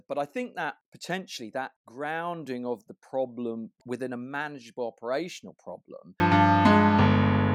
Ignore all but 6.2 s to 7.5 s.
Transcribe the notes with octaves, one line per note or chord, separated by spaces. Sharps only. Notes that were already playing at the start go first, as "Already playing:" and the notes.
Already playing: G2 F3
G2
G#3
G1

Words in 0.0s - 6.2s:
But I think that potentially that grounding of the problem within a manageable operational problem